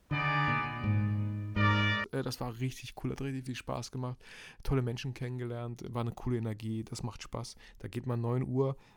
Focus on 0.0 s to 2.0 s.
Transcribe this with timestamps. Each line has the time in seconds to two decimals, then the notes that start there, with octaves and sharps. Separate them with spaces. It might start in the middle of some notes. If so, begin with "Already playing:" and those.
0.11 D3 B3 D#4 G#4 D5
0.48 A#2
0.84 G#2
1.56 G#2 D#4 A#4 D5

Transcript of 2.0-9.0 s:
Äh, das war richtig cool, hat richtig viel Spaß gemacht. Tolle Menschen kennengelernt, war eine coole Energie, das macht Spaß. Da geht man 9 Uhr,